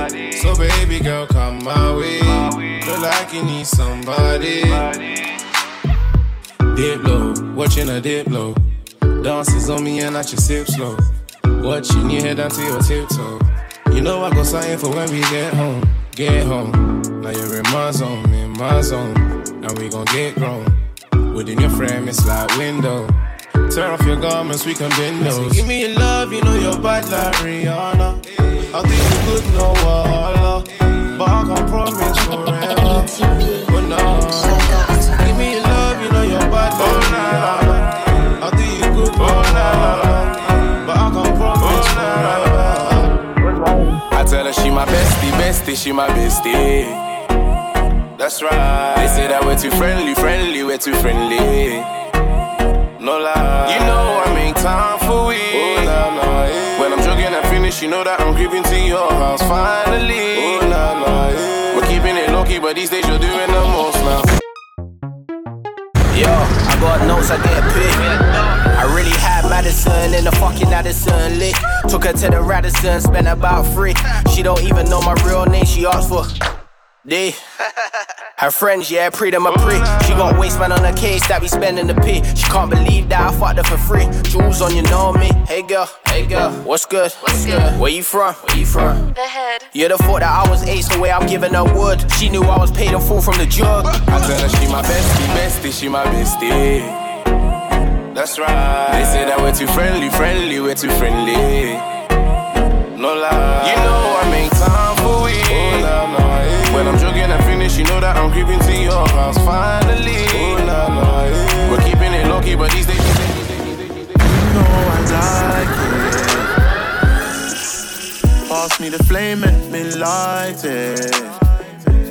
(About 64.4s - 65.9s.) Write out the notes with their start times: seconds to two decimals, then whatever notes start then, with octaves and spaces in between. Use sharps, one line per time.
64.41 A#4
64.56 D#6
64.78 F2
65.03 C#3
65.29 E4
65.46 A#2
65.65 G#4
65.77 G4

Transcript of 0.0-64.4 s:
so baby girl, come my way. Feel like you need somebody. Dip low, watching a dip low. Dances on me and I just sip slow. Watching you head down to your tiptoe. You know I go sign for when we get home, get home. Now you're in my zone, in my zone, and we gon' get grown. Within your frame, it's like window. Tear off your garments, we can bend those. Give me your love, you know you're bad like Rihanna. I think you good, no wahala. But I can't promise forever. But no. Give me your love, you know you're bad like Rihanna. I think you good, no wahala. But I can't promise forever. I tell her she my bestie, bestie, she my bestie. That's right. They say that we're too friendly, friendly, we're too friendly. No lie. You know I make time for we. Oh, nah, nah, yeah. When I'm jogging and finish, you know that I'm creeping to your house finally. Oh, nah, nah, yeah. We're keeping it low key, but these days you're doing the most now.